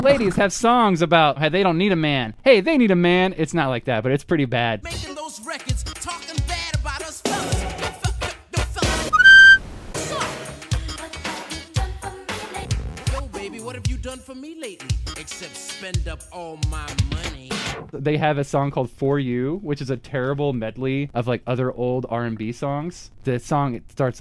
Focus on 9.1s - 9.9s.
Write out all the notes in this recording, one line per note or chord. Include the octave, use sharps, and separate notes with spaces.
D#6
F#6
G6